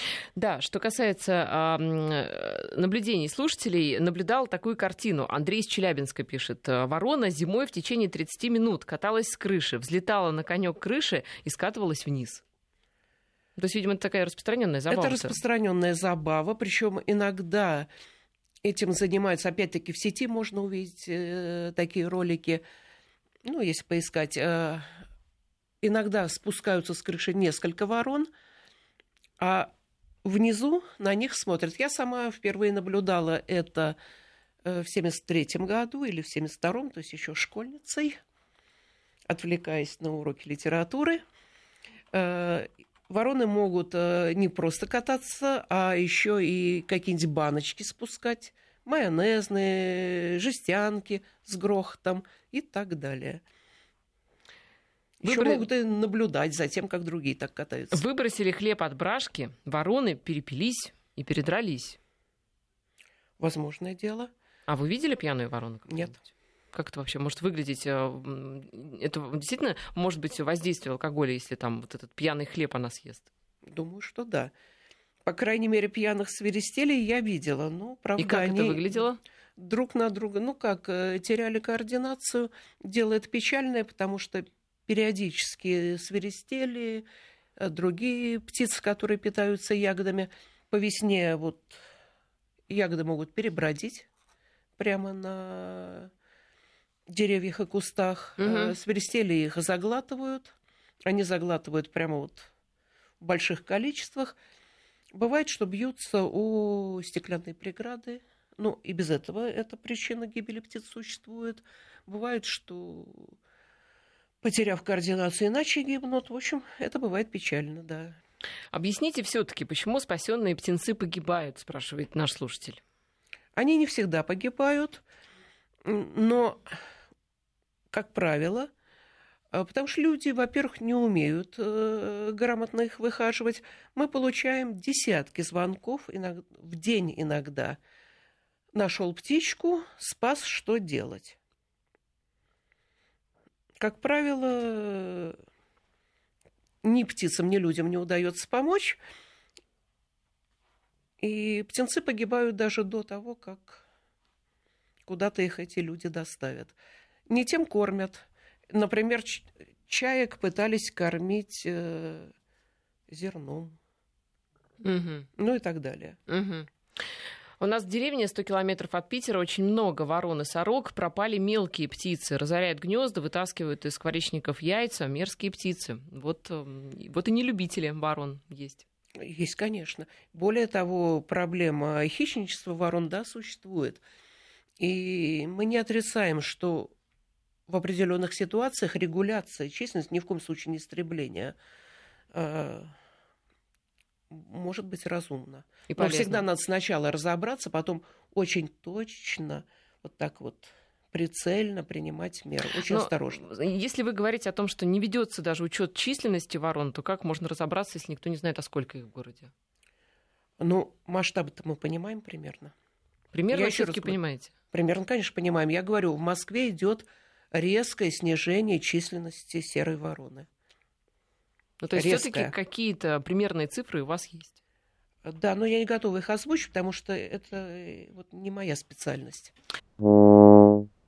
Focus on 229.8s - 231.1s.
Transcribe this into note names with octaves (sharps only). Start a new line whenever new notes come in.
G#2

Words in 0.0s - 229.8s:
Да, что касается э, наблюдений слушателей, наблюдал такую картину. Андрей из Челябинска пишет. Ворона зимой в течение 30 минут каталась с крыши, взлетала на конек крыши и скатывалась вниз. То есть, видимо, это такая распространенная забава. Это распространенная забава, причем иногда этим занимаются, опять-таки, в сети можно увидеть э, такие ролики, ну, если поискать. Э, иногда спускаются с крыши несколько ворон, а внизу на них смотрят. Я сама впервые наблюдала это э, в 73 году или в 72-м, то есть еще школьницей, отвлекаясь на уроки литературы. Вороны могут э, не просто кататься, а еще и какие-нибудь баночки спускать, майонезные, жестянки с грохотом и так далее. Еще Выбор... могут и наблюдать за тем, как другие так катаются. Выбросили хлеб от брашки, вороны перепились и передрались. Возможное дело. А вы видели пьяную ворону? Нет. Как это вообще может выглядеть? Э, это действительно может быть воздействие алкоголя, если там вот этот пьяный хлеб она съест? Думаю, что да. По крайней мере, пьяных свиристелей я видела. Ну, правда, И как они это выглядело? Друг на друга, ну как, э, теряли координацию. Дело это печальное, потому что периодически свиристели, э, другие птицы, которые питаются ягодами. По весне вот ягоды могут перебродить прямо на деревьях и кустах. Угу. Свиристели их заглатывают. Они заглатывают прямо вот в больших количествах. Бывает, что бьются у стеклянной преграды. Ну, и без этого эта причина гибели птиц существует. Бывает, что потеряв координацию, иначе гибнут. В общем, это бывает печально, да. Объясните все-таки, почему спасенные птенцы погибают, спрашивает наш слушатель. Они не всегда погибают, но как правило, а, потому что люди, во-первых, не умеют э, грамотно их выхаживать. Мы получаем десятки звонков в день иногда. Нашел птичку, спас, что делать. Как правило, ни птицам, ни людям не удается помочь. И птенцы погибают даже до того, как куда-то их эти люди доставят не тем кормят. Например, чаек пытались кормить э, зерном. Угу. Ну и так далее. Угу. У нас в деревне 100 километров от Питера очень много ворон и сорок. Пропали мелкие птицы. Разоряют гнезда, вытаскивают из скворечников яйца. Мерзкие птицы. Вот, эм, вот и не любители ворон есть. Есть, конечно. Более того, проблема хищничества ворон, да, существует. И мы не отрицаем, что в определенных ситуациях регуляция численности, ни в коем случае не истребление, э, может быть разумно. И Но всегда надо сначала разобраться, потом очень точно, вот так вот прицельно принимать меры. Очень Но осторожно. Если вы говорите о том, что не ведется даже учет численности ворон, то как можно разобраться, если никто не знает, а сколько их в городе? Ну, масштабы-то мы понимаем примерно. Примерно все-таки понимаете? Примерно, конечно, понимаем. Я говорю, в Москве идет резкое снижение численности серой вороны. Ну, то есть все-таки какие-то примерные цифры у вас есть? Да, но я не готова их озвучить, потому что это э, вот не моя специальность.